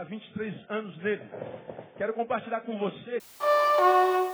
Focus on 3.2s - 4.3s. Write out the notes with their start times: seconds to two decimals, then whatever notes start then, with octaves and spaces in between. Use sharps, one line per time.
3.43 D5
3.81 F#4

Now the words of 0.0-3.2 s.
há 23 anos nele. Quero compartilhar com você,